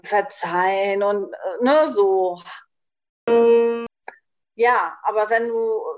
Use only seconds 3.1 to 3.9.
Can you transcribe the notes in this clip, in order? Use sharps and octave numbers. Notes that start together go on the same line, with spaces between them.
A#3